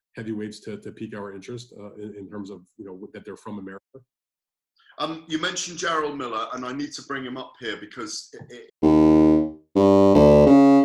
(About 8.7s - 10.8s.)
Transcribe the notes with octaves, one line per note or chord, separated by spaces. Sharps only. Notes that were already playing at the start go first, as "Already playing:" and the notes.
D#2
G2
D2
C#3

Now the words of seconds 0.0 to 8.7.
heavyweights to, to pique our interest uh, in, in, terms of you know that they're from America. Um, you mentioned Gerald Miller, and I need to bring him up here because